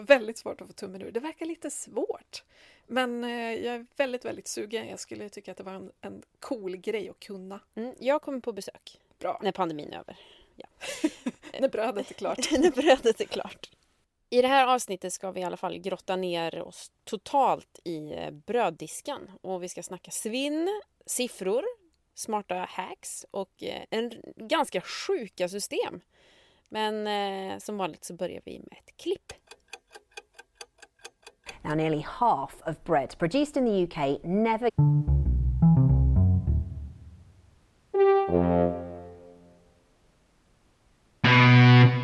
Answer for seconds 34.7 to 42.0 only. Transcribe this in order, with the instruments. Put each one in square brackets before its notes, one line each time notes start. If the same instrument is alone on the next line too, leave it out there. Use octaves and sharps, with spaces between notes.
[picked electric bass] D3
C#2
B1
E3
C3
C2
F#2
D1
[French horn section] G4
F2
[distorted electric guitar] B2